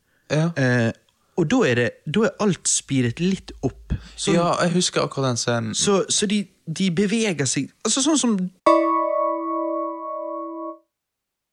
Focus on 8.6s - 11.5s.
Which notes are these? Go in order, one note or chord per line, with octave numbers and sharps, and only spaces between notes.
E4 D5 D#5 B5 C#6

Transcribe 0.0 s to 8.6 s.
Ja. Uh, og da er, det, da er alt speedet litt opp. Så, ja, jeg husker akkurat den scenen. Så, så de, de, beveger seg altså Sånn som